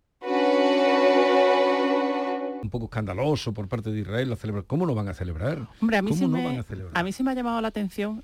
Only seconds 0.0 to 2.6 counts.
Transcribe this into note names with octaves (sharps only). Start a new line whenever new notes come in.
C#4 D4 F#4 B4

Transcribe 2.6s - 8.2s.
un poco escandaloso por parte de Israel la celebrar. ¿Cómo no van a celebrar? Hombre, a mí, sí, me, a, mí sí me ha llamado la atención,